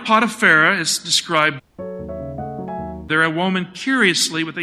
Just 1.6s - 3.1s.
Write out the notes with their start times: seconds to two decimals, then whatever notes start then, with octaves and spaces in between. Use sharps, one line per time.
1.78 F#3 A4 C#5
1.99 D#2
2.08 C#5 E5
2.19 C#3
2.38 A3 D#5 F#5
2.58 F#3
2.68 E5 G#5
2.78 D#2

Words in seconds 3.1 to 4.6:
there, a woman curiously with a